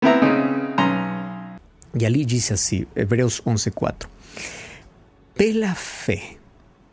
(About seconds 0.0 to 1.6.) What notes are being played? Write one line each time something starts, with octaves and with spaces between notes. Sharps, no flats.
B3 C4 E4 A#5
C#3 C4 C#4 D#4
B1 C#4 A#5 C6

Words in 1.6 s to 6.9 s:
E ali diz assim, Hebreus 11, 4. Pela fé,